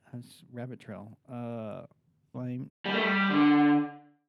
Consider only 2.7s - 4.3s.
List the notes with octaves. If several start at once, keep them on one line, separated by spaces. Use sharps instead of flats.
G3
A3
G3
D3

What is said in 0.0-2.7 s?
That's rabbit trail. Uh, flame?